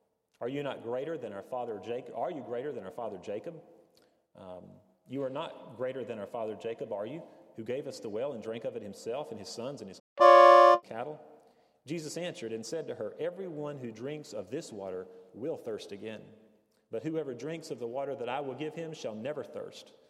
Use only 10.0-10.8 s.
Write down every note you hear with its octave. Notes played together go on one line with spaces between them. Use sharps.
F4 C#5 D5